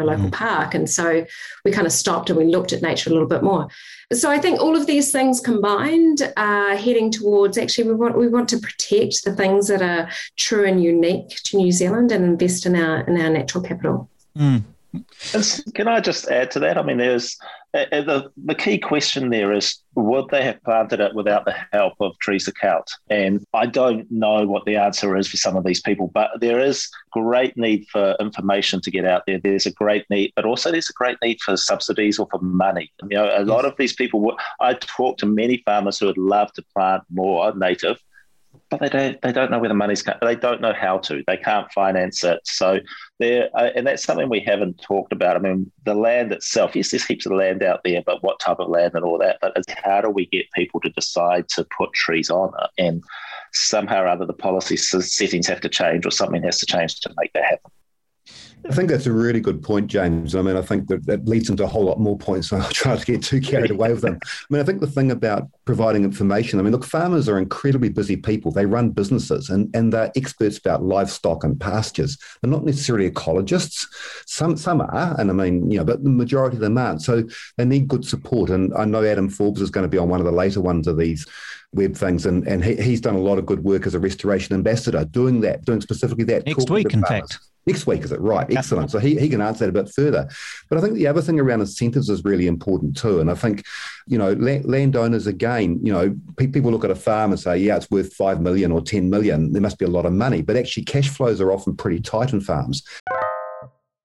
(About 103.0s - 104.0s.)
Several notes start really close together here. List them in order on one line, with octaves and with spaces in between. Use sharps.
F#5 C5 E5 A5 D#5